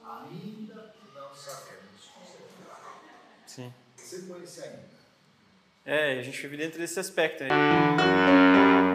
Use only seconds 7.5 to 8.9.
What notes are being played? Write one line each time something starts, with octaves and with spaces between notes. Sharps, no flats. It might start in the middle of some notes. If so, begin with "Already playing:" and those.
Already playing: D3 F#4
E3
F#2 F#4
C#4
G3